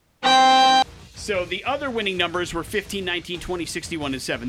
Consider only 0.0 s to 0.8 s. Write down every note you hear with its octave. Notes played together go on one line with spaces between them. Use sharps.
C4 G5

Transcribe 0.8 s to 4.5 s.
So the other winning numbers were 15, 19, 20, 61, and 7.